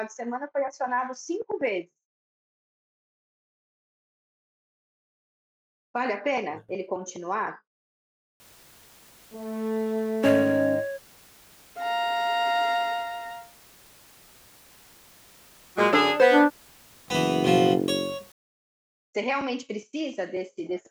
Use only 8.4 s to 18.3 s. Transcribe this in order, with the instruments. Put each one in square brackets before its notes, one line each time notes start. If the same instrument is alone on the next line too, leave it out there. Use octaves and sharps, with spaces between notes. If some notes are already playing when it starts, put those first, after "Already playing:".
[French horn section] A3
[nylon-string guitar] G#2 D#3 [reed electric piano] C#4 [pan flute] C#5
[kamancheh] F5 A#5
[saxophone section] A#2 F#3 G#3
[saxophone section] F#2 D3 G#4 [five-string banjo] D4 A4 D5
[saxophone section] B3 [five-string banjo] C5
[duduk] D4
[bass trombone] F#1 [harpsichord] E3 B3
[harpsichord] B2 F3
C#5